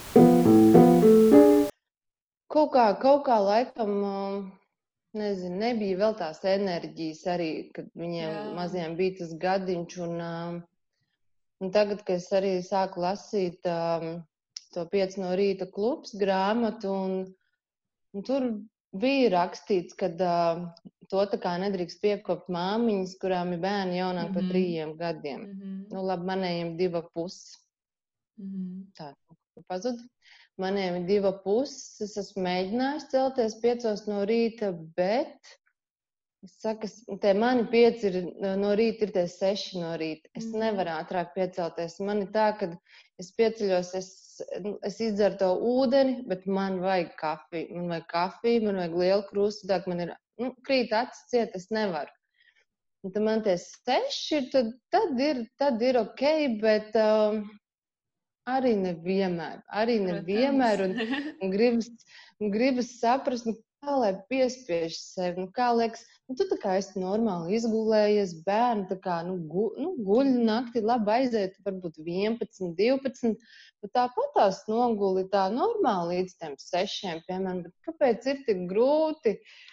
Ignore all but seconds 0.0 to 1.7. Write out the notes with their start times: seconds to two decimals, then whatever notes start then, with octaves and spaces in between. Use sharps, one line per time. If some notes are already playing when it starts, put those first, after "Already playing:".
0.16 F3 B3
0.45 A2
0.74 F3 B3
1.02 A3
1.31 D4 G#4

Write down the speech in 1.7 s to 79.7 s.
kaut kā, kaut kā laikam, nezinu, nebija vēl tās enerģijas arī, kad viņiem jā. maziem bija tas gadiņš un, un tagad, kad es arī sāku lasīt um, to piec no rīta klubs grāmatu un, un tur bija rakstīts, ka uh, to tā kā nedrīkst piekopt māmiņas, kurām ir bērni jaunāk mm -hmm. par mhm. trījiem gadiem. Mm -hmm. Nu, labi, manējiem diva puses. Mm -hmm. Tā, pazuda. Maniem ir diva puses. Es esmu mēģinājis celties piecos no rīta, bet es saku, te mani pieci ir no rīta, ir tie seši no rīta. Es -hmm. nevaru ātrāk piecelties. Man ir tā, ka es pieceļos, es es izdzeru to ūdeni, bet man vajag kafiju. Man vajag kafiju, man vajag lielu krustu, tā man ir, nu, krīt acis ciet, es nevaru. Un tad man tie seši ir, tad, tad ir, tad ir ok, bet um, arī nevienmēr, arī nevienmēr, un, un gribas, un gribas saprast, nu, kā lai piespiež sevi, nu, kā liekas, nu, tu tā kā esi normāli izgulējies, bērni tā kā, nu, gu, nu guļ nakti, labi aiziet, varbūt 11, 12, bet tāpat tās noguli tā normāli līdz tiem sešiem, piemēram, bet kāpēc ir tik grūti,